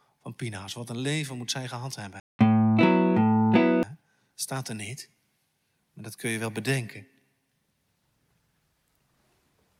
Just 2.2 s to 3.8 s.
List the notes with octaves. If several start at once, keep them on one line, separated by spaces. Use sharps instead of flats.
A2
F#3 B3 E4
A2
F#3 B3 E4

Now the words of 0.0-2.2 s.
van Pina's, wat een leven moet zij gehad hebben.